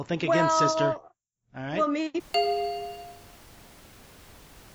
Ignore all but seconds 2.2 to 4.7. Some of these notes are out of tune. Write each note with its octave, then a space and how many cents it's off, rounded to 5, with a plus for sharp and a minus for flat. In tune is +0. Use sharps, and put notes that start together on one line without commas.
G#4 -30 F5 +0